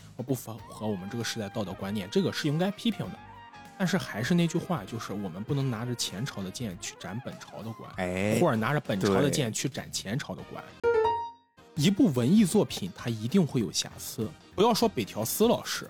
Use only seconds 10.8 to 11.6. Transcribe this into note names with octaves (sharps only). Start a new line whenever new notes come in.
A#4
A4
A#5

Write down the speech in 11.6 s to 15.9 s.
一部文艺作品，它一定会有瑕疵。不要说北条司老师，